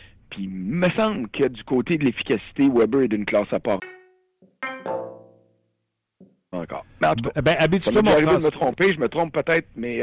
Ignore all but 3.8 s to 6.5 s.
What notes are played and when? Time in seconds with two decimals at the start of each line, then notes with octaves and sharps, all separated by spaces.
3.82 F#4
4.63 C4 G5
4.86 A#1 A2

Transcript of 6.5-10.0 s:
encore. Mais en tout cas, ben, habitue-toi, mon de me tromper, je me trompe peut-être, mais